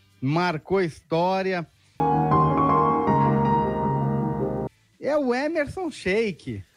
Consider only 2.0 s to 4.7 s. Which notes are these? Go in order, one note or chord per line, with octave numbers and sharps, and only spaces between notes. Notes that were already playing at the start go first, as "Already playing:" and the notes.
Already playing: D#2 A#3 C#4 F#5 G#5
D#3
D#2 C6
C#4
C#6
A#3 C6
D#3
C#2 A#5
A#3
D#3 A#5
C3
C#2
A#3
D#3
C3